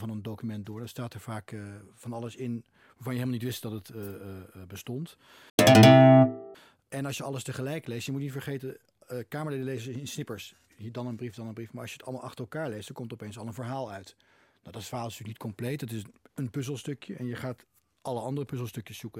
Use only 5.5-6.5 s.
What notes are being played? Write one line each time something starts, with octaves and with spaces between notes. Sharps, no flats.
F2
C3
A2
C3